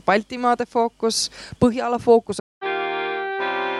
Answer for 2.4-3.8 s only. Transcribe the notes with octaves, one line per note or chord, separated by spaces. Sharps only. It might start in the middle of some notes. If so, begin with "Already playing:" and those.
D#3 A#3 F4 G4
C3 G3 C#4 F4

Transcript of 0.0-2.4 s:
Baltimaade fookus. Põhjala fookus